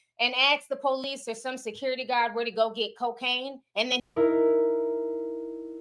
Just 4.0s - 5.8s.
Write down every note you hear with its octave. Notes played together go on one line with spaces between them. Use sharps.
D#4 E4 A#4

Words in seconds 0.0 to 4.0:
and asked the police or some security guard where to go get cocaine, and then